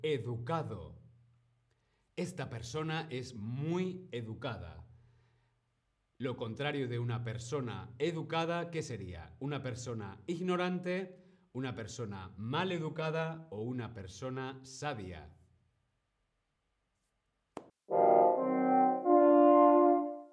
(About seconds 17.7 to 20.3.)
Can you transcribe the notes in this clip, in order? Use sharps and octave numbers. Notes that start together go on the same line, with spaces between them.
B2 D#3 F3 G3
D#3 F#3 C4
D4 F4